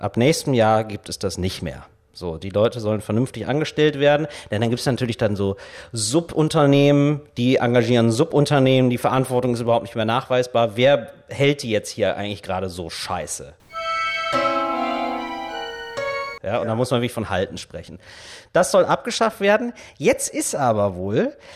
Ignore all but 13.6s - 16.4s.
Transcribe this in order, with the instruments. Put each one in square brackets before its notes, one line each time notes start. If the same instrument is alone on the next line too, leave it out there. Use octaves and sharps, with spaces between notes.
[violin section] E5 G6 C#7 [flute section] E6
[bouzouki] C4 C#4 E4
[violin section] B3 F5 G5
G5 B5
[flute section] A#4 [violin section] F#6
[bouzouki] C#5 [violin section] C#7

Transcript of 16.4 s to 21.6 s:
Ja, und da muss man wirklich von Halten sprechen. Das soll abgeschafft werden. Jetzt ist aber wohl